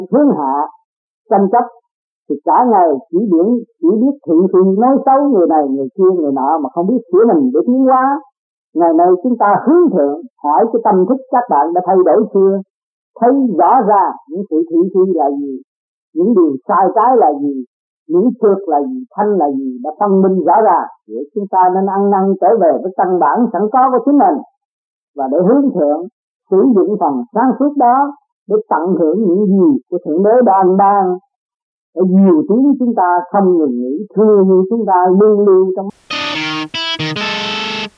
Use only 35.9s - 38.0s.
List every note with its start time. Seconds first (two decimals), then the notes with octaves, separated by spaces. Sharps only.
36.11 D4 D#5
36.35 D#3
36.75 E4
37.00 D#3
37.16 G#3 A4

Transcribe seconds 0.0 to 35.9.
hướng hạ tranh chấp, thì cả ngày chỉ biết chỉ biết thị phi nói xấu người này, người kia, người nọ mà không biết sửa mình để tiến hóa ngày nay chúng ta hướng thượng, hỏi cái tâm thức các bạn đã thay đổi chưa? Thấy rõ ra những sự thị phi là gì, những điều sai trái là gì, những trượt là gì, thanh là gì đã phân minh rõ ra để chúng ta nên ăn năn trở về với căn bản sẵn có của chính mình. Và để hướng thượng, sử dụng phần sáng suốt đó để tận hưởng những gì của thượng đế đang ban để nhiều tiếng chúng ta không ngừng nghỉ thương như chúng ta lưu lưu trong